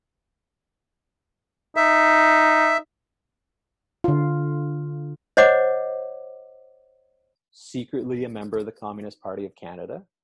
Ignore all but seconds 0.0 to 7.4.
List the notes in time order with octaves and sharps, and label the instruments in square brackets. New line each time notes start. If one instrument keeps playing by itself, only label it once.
[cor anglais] D#4 [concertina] E5
[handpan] D3 F4
[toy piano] C5 C#5 D#5 F#5 D6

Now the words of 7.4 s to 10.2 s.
secretly a member of the Communist Party of Canada.